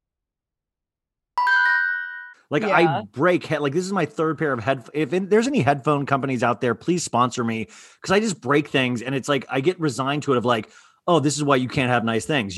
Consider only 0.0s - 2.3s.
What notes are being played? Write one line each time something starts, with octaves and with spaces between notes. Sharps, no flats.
B5
G6
F#6
A#6